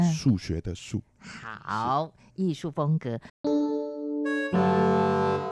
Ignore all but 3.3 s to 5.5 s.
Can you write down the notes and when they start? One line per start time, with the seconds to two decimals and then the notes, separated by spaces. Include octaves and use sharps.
3.44 D4 A4
4.25 C#5
4.53 G2 D3 F#3 A3 A5